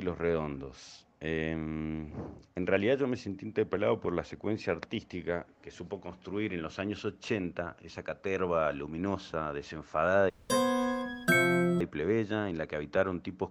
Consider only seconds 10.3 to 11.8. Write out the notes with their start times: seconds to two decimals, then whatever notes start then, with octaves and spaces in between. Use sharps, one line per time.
10.50 B3 C5 G#6
11.28 C3 F3 E5 G6 C#7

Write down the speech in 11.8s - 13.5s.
y plebeya en la que habitaron tipos